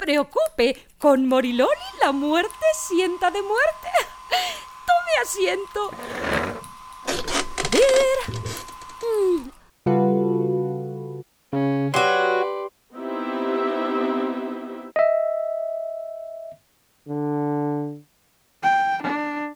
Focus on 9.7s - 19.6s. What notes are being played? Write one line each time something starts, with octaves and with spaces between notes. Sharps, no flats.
C#3 G3 F4 F#4 A4 B4
C#3 C#4
F#3 F#4 G4 B4 D5 C6
B3 C4 D#4 E4 G4 E5
D#5 E5
D3
G5
D4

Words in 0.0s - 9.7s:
preocupe, con Moriloli la muerte sienta de muerte. Tome asiento. A ver. Mm,